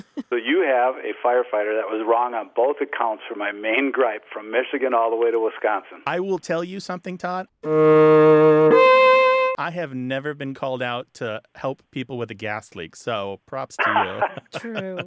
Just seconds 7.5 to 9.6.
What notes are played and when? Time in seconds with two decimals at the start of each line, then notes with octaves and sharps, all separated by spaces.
7.68 D#3
8.73 C5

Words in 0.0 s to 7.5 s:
So you have a firefighter that was wrong on both accounts for my main gripe from Michigan all the way to Wisconsin. I will tell you something, Todd.